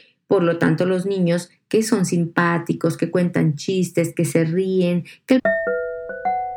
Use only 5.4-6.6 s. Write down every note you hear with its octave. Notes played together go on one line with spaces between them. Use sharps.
E5
B4
C5
F#5